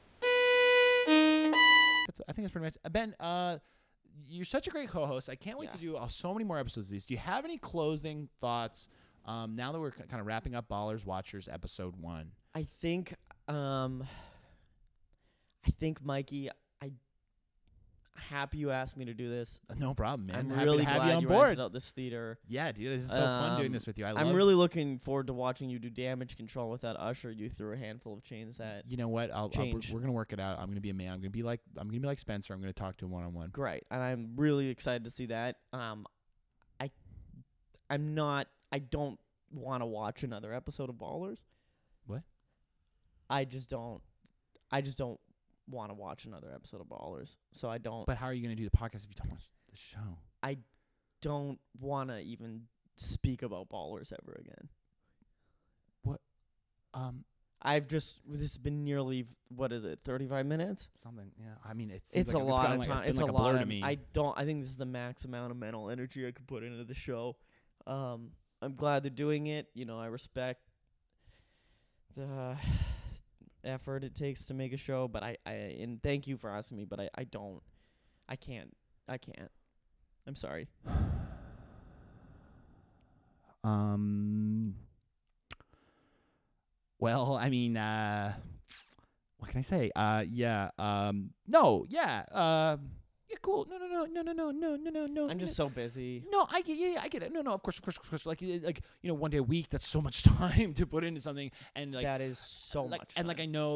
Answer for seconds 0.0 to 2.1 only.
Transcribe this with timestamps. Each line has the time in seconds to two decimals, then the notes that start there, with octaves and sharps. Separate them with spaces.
0.23 B4
1.08 D#4
1.54 B5